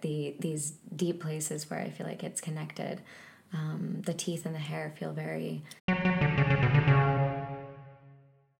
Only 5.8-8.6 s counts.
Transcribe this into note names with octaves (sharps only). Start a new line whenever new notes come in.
F#3
F#3
D3
C#3
C#3
B2
D3
C#3